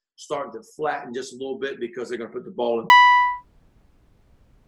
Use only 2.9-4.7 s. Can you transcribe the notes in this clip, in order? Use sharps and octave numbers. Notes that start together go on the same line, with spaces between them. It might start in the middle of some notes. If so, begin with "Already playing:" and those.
Already playing: B5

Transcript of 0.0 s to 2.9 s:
starting to flatten just a little bit because they're going to put the ball in